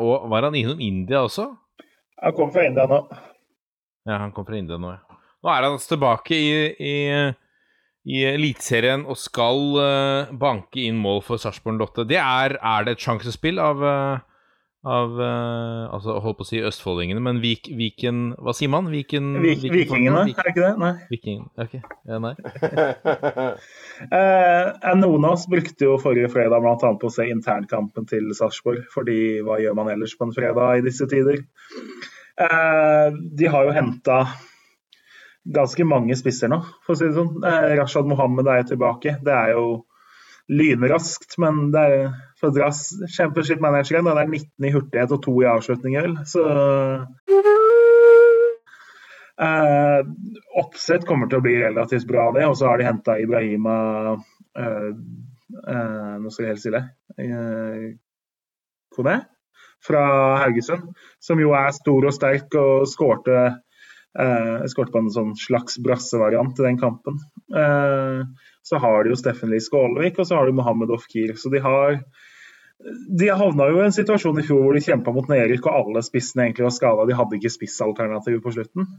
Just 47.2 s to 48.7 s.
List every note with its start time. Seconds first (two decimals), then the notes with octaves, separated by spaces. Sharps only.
47.29 G4
47.43 G#4
47.56 A4
47.70 A#4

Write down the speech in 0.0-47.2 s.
Og var han innom India også? Han kom fra India nå. Ja, han kom fra India nå, ja. Nå er han altså tilbake i, i, i Eliteserien og skal uh, banke inn mål for Sarpsborg Lotte. Det er, er, det et sjansespill av, uh, av uh, altså, holdt på å si østfoldingene, men Vik, Viken Hva sier man? Viken, Vik, Viken vikingene, Vik, er det ikke det? Nei. Viking, okay. ja, nei. noen av oss brukte jo forrige fredag bl.a. på å se internkampen til Sarpsborg, fordi hva gjør man ellers på en fredag i disse tider? De har jo henta ganske mange spisser nå, for å si det sånn. Eh, Rashad Mohammed er tilbake. Det er jo lynraskt, men det er for å dra championship-manageren. Det er 19 i hurtighet og 2 i avslutninger, Så